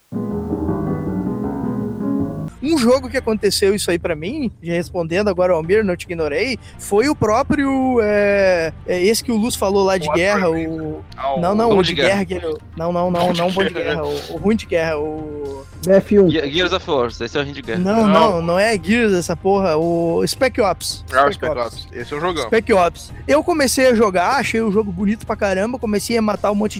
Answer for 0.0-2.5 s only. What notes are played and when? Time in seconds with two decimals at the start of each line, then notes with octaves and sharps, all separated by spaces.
0.12 A#2 G#3 B3
0.31 E1
0.50 D#2 D#3 G3
0.68 G#1
0.86 G2 G3 B3
1.06 B1
1.24 B2 G#3 B3
1.43 C#2
1.63 B2 G#3 B3
1.80 A#2
2.00 G#3 C#4
2.19 G#1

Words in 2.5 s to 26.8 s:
Um jogo que aconteceu isso aí pra mim, já respondendo agora ao Almir, não te ignorei, foi o próprio. É, é esse que o Luz falou lá de guerra, o. Ah, Não, não, Bom o de Guerra. guerra, não, não, não, não, bom de guerra, o, o ruim de guerra, o. BF1. Ge- Gears of War, esse é o de Guerra. Não, Não. não, é Gears essa porra, o Spec Ops. Ah, o Spec Ops. Ops. Esse é o jogão. Spec Ops. Eu comecei a jogar, achei o jogo bonito pra caramba, comecei a matar um monte